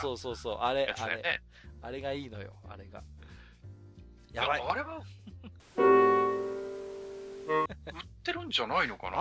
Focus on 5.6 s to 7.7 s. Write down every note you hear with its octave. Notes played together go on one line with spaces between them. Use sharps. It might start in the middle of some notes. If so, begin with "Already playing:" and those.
A2 G3 C4 F#4 G4 A#4
D#3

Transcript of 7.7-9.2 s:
てるんじゃないのかな？